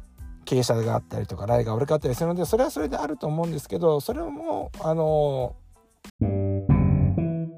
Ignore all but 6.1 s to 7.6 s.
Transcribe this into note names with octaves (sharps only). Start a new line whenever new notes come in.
G2
F#1 E2 G2 C3
E3